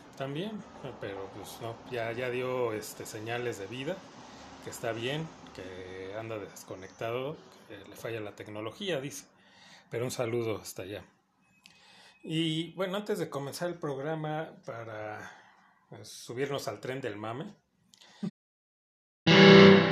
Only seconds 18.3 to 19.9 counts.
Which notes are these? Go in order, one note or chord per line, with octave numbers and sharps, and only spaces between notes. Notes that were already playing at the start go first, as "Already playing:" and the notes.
E3 G3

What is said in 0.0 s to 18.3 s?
También, pero pues no, ya, ya dio este, señales de vida, que está bien, que anda desconectado, que le falla la tecnología, dice. Pero un saludo hasta allá. Y bueno, antes de comenzar el programa, para pues, subirnos al tren del mame,